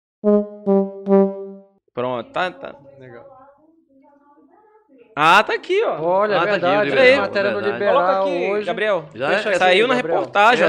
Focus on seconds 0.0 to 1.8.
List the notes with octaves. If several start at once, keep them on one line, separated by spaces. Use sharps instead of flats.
G#3
G3
G3